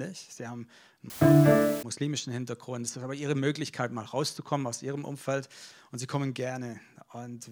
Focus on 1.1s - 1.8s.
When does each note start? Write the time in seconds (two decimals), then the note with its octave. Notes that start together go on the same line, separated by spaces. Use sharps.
1.21 D3 E4
1.45 A3 D4 E4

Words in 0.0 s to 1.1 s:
nicht. Sie haben einen